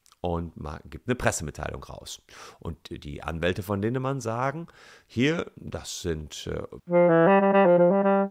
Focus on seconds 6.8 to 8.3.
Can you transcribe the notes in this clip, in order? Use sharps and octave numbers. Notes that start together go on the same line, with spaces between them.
F3
E3
G3
G3
G3
F3
F3
G3
G3